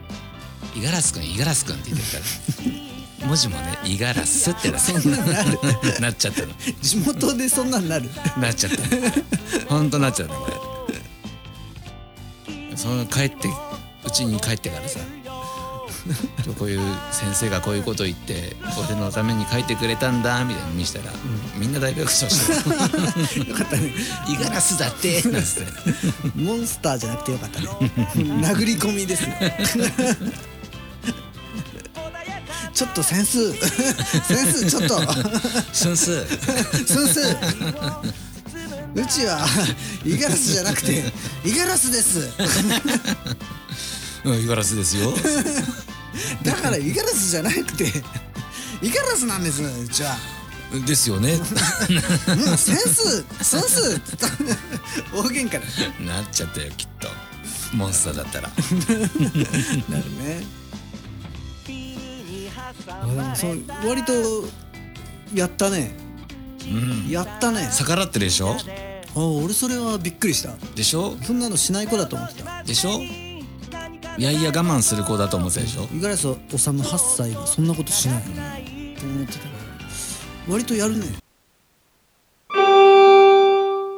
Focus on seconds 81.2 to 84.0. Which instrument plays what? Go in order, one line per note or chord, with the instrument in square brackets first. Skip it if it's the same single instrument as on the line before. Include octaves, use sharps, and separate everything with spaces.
[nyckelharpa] G4 D6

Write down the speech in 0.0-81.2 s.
五十嵐くん五十嵐くんって言ってるから。文字もね五十嵐ってななっちゃったの。地元でそんなんなる。なっちゃった。ほんとなっちゃったこれ。その帰ってうちに帰ってからさ。こういう先生がこういうこと言って俺のために書いてくれたんだみたいに見したら、みんな大爆笑してよかったね。五十嵐だってなんつって。モンスターじゃなくてよかったね。殴り込みですよちょっとセンス。センスちょっと。スンス。センス。うちは五十嵐じゃなくて五十嵐です。うん五十嵐ですよ。だから五十嵐じゃなくて五十嵐なんですうちは。ですよね。もうセンスセンス。大喧嘩だ。なっちゃったよきっと。モンスターだったら。なるねあでもそう割とやったね。うん。やったね。逆らってるでしょ？あ俺それはびっくりした。でしょ？そんなのしない子だと思ってた。でしょ？いやいや我慢する子だと思ってたでしょ？五十嵐治8歳はそんなことしない。と思ってたから。割とやるね。